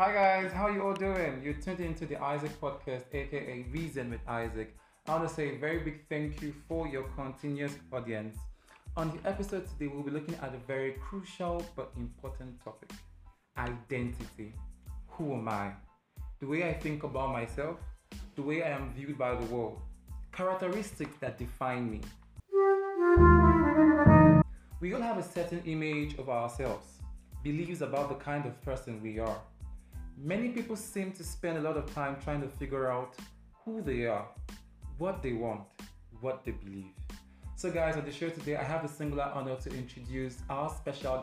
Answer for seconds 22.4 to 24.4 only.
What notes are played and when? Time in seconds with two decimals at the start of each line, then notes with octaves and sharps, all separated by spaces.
22.51 G4
22.95 F4
23.17 D#2 D#3 G#3 F4
23.39 E4
23.61 D4
23.73 D#4
23.84 D4
23.95 D4
24.06 F#2 C#3 E3 A3 D#4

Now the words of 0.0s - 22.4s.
Hi guys, how are you all doing? You're tuned into the Izik Podcast, aka Reason with Izik. I want to say a very big thank you for your continuous audience. On the episode today, we'll be looking at a very crucial but important topic identity. Who am I? The way I think about myself, the way I am viewed by the world, characteristics that define me.